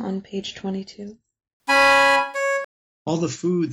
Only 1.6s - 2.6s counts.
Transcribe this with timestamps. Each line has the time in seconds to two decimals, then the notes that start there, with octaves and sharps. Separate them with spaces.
1.69 C#4 G#5 B5
2.35 C#5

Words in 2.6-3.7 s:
All the food